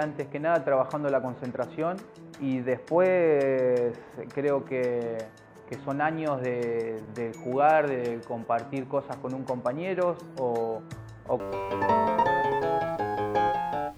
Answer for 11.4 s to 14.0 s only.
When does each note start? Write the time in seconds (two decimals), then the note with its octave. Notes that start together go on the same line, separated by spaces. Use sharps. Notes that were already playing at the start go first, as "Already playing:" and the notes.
Already playing: G2
11.52 G3
11.71 G2
11.82 A5
11.89 A3 A#5
12.07 F3
12.18 A#5
12.25 C#3 A5
12.44 C#3
12.52 A5
12.61 E3 G#5
12.81 E3
12.99 G#2 G#5
13.17 G#2
13.35 F3 G#5
13.54 F3
13.73 D3